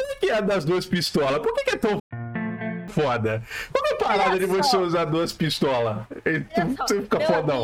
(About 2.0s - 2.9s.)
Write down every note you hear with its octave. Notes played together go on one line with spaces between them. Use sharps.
A#2
F3 A3
F3 A3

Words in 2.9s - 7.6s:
foda? Qual é a parada de você só. usar duas pistolas? Só, Você fica fodão.